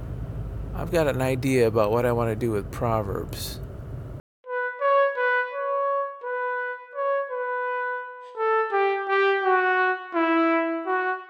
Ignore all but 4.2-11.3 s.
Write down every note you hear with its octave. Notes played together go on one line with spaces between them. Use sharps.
B4
C#5
B4
C#5
B4
C#5
B4
A4
G4
G4
F#4
E4
F#4